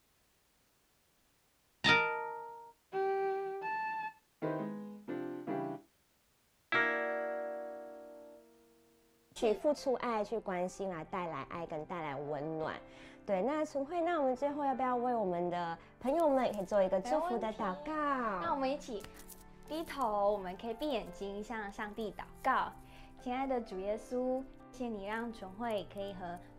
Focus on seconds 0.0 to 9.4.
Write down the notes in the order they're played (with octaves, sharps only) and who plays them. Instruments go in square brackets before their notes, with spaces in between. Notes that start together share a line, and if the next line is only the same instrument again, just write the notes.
[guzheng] A#4 D#5 A5 A#5
[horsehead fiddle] G4
A5
[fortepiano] D#3 D#4 E4 G4 B4 C5
G#3 B3
C3 F3 C4 D4
C#3 E3 G3 D4 E4 G4
[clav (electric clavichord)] A#3 E4 [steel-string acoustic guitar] D4 F#4